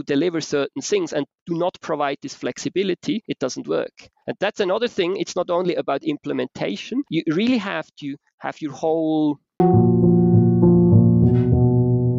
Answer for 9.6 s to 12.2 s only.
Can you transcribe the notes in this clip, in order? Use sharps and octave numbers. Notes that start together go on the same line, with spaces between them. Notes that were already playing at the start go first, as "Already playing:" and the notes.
Already playing: F3 F#4
A#2
F3
A#2
F3
A#2
B2
B2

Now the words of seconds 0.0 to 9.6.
deliver certain things and do not provide this flexibility, it doesn't work. And that's another thing. It's not only about implementation. You really have to have your whole